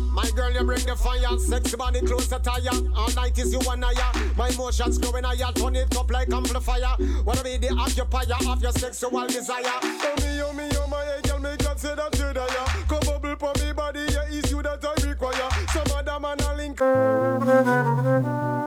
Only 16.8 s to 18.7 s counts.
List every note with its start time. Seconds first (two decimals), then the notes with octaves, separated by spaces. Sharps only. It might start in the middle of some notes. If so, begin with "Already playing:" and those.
Already playing: C4
16.95 A2
17.21 A#2
17.40 C#4
17.45 B2 C4
17.64 B3
17.71 C#3
17.84 A#3
17.96 C3 B3
18.03 C4
18.17 C3
18.22 B2 D4
18.42 B2